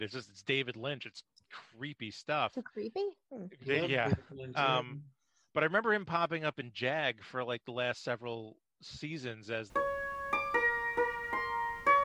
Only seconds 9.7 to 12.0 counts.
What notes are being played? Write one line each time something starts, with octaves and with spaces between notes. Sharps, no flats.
C#5
D6
A#4
A#4
C6
C#5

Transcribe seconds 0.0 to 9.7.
It's just it's David Lynch. It's creepy stuff. Too creepy. Hmm. Yeah. Love David Lynch. Um, But I remember him popping up in JAG for like the last several seasons as